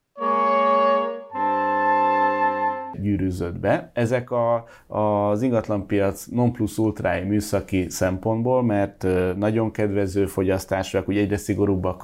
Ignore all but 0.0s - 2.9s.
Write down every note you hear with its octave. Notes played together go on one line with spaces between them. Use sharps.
G#3 A#3 C#5
G2 C4 A5